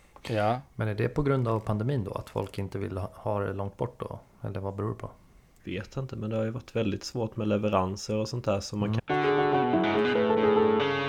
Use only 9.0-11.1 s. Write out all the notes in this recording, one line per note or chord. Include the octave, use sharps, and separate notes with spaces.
D3 F#4
G#4
F#4
C#3 F#4
B2
F#2 E4
G#2
A2 G#4
B2
A2 B4
A4
A2
G#4
A4
C#3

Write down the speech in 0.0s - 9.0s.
Ja, Men är det på grund av pandemin då? Att folk inte vill ha- det långt bort då? Eller vad beror det på? Vet inte men det har ju varit väldigt svårt med leveranser och sånt där. Så man Mm.